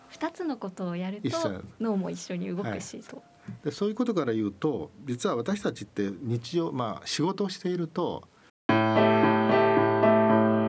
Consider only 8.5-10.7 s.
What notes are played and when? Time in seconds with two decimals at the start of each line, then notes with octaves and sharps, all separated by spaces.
8.69 A2
8.96 A3 G4 E5
9.23 A2
9.49 A3 G4 E5
9.77 A2
10.03 A3 G4 E5
10.29 A2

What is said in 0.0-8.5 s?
2つのことをやると脳も一緒に動くしと、は い、でそういうことから言うと実は私たちって日常まあ仕事をしていると